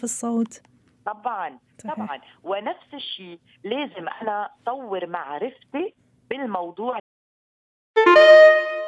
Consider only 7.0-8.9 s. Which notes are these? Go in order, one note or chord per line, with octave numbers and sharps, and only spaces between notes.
A4
F4
D#5